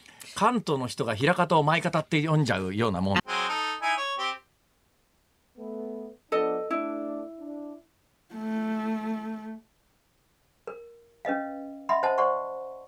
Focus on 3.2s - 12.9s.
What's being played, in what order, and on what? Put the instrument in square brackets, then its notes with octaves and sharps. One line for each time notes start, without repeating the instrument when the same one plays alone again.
[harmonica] F#3 G#3 C4
D#4 A4
D#4 E4 G#5
C#5
C4 G4
[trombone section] A3 B3
[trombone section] F3 B3 D4 [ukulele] A4 D#5
[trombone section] A3 D4 [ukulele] E4
[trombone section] D4
[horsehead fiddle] A3
[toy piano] A#4
C#4 B4 D#5 F5
D#5 E5 F#5 B5 C6
C5 D#5 F#5 A5
C5 D5 F#5 C6 C#6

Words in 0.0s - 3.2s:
関東の人が平方を前方って読んじゃうようなもんで。